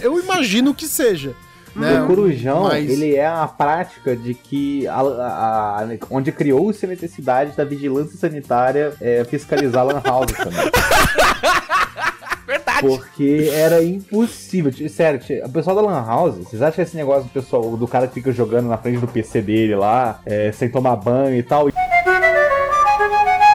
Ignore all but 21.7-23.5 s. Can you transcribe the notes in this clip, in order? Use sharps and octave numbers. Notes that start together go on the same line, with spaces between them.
F#5
F5
F#4
E5
D5
C#5
D6
G#5
G#4
G#5
F#5
G#5